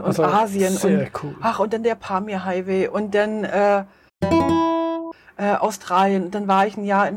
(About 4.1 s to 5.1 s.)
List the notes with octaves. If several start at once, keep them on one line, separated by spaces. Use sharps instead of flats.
G3
E4
C#4
E4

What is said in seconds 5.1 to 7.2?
äh, Australien und dann war ich ein Jahr in